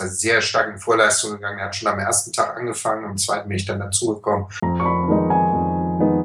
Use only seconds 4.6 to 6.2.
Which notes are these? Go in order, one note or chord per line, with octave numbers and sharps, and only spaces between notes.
F2 A#5
C#6
B5
D#3 G#3 B3 D#4
G#5
F2
D#3 G#3 B3 D#4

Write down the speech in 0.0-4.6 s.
da sehr stark in Vorleistung gegangen. Er hat schon am ersten Tag angefangen, am zweiten bin ich dann dazugekommen.